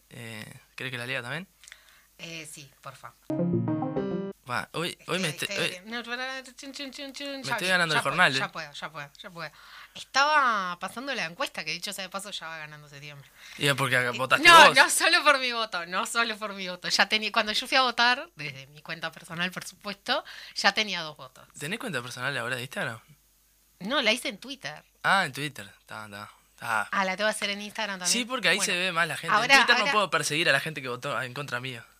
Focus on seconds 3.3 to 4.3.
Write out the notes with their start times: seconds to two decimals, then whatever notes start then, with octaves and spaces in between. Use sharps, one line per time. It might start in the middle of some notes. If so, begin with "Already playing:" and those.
Already playing: C#3 D#4
3.39 F3
3.53 A#2
3.68 D#3 D#4
3.82 C4
3.96 G3 C4
4.11 F3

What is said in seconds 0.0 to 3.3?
Eh, ¿Querés que la lea también? Eh, sí, porfa.